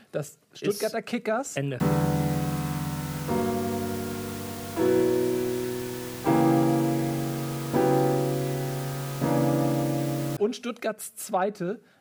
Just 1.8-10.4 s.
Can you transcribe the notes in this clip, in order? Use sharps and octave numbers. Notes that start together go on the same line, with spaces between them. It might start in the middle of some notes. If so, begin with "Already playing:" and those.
E2 D3 G3
G2 F#3 A#3
B2 F#3 B3 E4
C#3 E3 A#3 E4 G4
C#3 F#3 B3 E4 G4
C#3 E3 A#3 D4